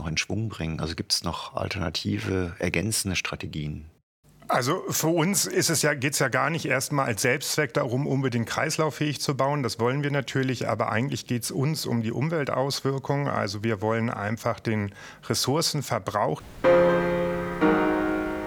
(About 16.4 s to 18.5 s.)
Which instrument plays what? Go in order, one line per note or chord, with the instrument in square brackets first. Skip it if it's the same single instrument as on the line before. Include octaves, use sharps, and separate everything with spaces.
[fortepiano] F2 C#3 F3 C5
C5
G#2 D#3 F#3 A#4